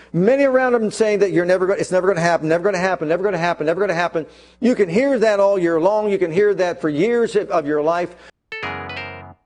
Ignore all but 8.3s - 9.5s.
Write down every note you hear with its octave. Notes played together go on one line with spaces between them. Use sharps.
A4
F#2 C#3 E3 G#3 B3 G#4 A#4
B4
A#4 C5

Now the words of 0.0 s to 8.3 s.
Many around him saying that you're never it's never going to happen, never going to happen, never going to happen, never going to happen. You can hear that all year long. You can hear that for years of your life.